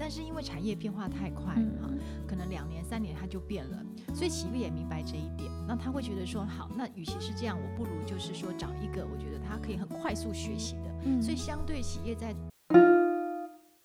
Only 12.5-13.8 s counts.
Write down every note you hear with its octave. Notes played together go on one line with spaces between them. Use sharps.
D#4 F4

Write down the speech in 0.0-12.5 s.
但是因为产业变化太快哈，可能两年三年它就变了，所以企业也明白这一点，那他会觉得说，好，那与其是这样，我不如就是说找一个我觉得他可以很快速学习的，所以相对企业在